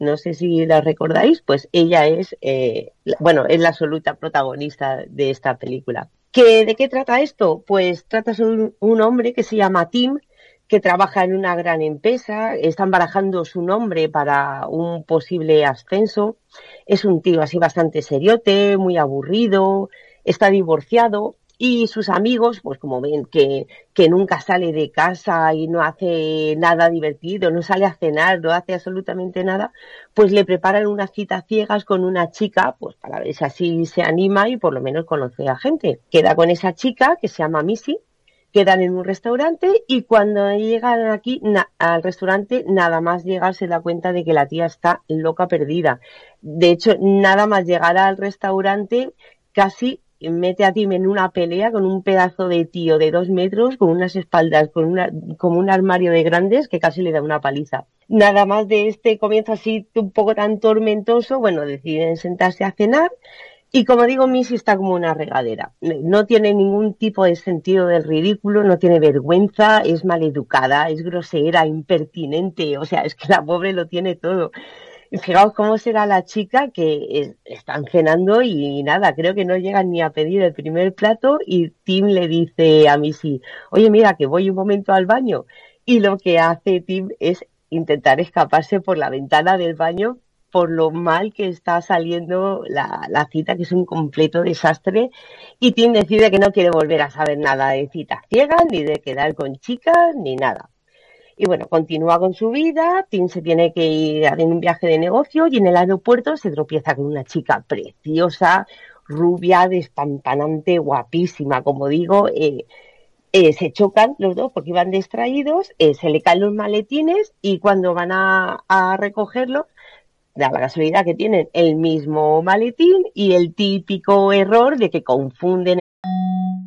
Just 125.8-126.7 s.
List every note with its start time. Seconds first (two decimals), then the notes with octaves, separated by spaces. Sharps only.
126.04 F#3